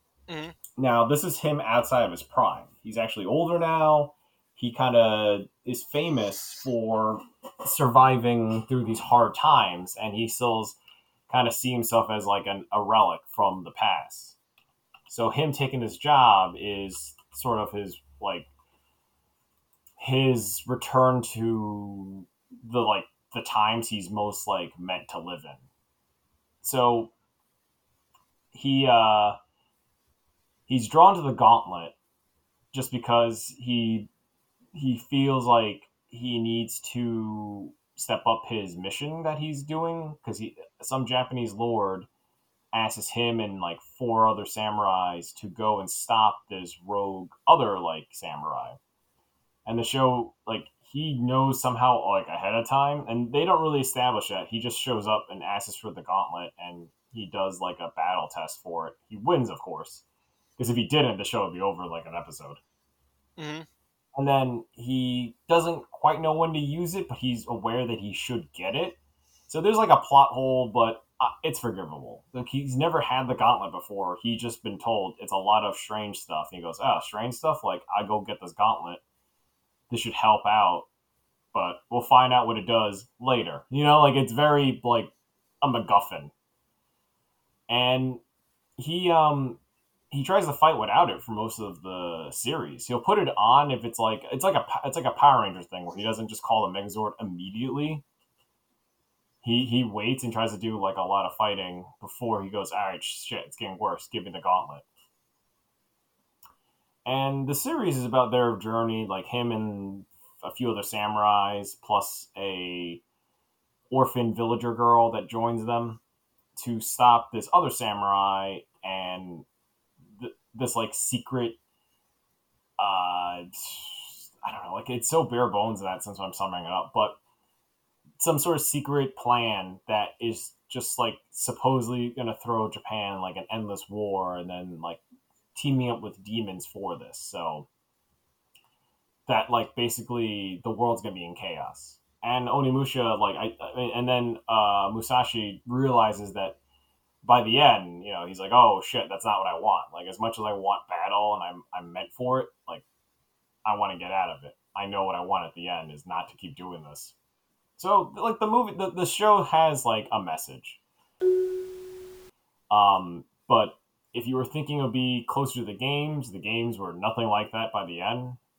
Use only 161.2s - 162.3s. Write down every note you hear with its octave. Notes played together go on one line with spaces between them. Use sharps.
F#4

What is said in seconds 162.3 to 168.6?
Um, but if you were thinking it would be closer to the games, the games were nothing like that by the end.